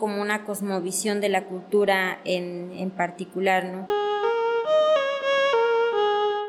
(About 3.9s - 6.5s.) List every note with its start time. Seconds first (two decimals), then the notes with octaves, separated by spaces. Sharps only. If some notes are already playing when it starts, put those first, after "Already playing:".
Already playing: G#4
4.24 A#4
4.68 D#5
4.96 C#5
5.24 C#5
5.53 A#4
5.95 G#4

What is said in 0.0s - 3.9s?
como una cosmovisión de la cultura en, en particular, ¿no?